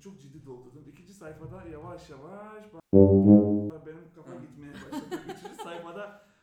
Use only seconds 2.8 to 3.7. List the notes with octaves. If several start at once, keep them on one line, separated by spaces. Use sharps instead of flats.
G2
G#2